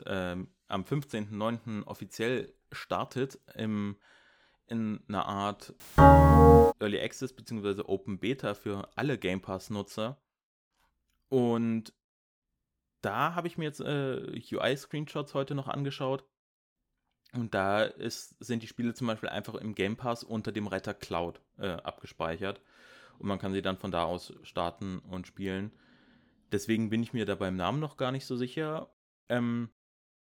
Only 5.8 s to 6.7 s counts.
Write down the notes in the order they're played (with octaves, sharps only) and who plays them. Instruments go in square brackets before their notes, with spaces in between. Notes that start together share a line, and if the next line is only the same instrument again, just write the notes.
[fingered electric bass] D#2 C#3 [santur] C#4 D#4
[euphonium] A#3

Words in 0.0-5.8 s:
ähm, am 15.09. offiziell startet im, in einer Art